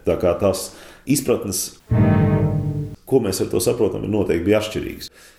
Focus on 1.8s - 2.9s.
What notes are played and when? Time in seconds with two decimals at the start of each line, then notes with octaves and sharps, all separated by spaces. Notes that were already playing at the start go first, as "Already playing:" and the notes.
1.91 A1 G2 A#2 D#3 A3
2.01 C3
2.11 C3
2.21 D3